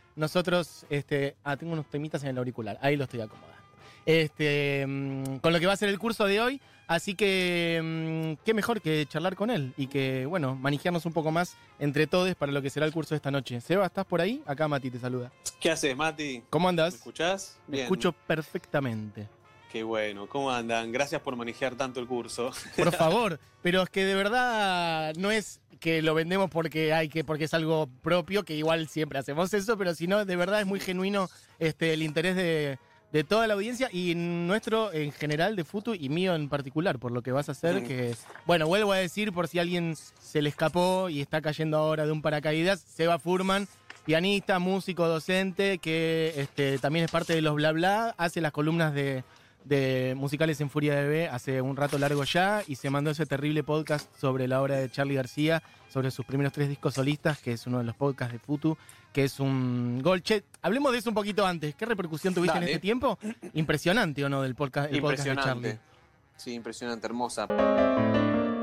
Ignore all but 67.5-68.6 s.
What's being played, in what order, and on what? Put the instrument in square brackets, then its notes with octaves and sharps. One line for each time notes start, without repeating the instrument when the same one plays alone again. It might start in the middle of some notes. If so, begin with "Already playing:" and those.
Already playing: [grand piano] G#3 [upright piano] C5 D5
[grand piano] C4 [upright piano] C#5 D#5
[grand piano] C4 [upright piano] D5 E5
[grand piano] A2
D4
A#3